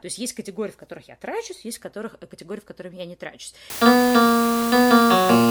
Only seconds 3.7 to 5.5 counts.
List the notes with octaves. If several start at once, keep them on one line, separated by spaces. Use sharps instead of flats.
A#3
B3
A#3
B3
A#3
F#3
A#2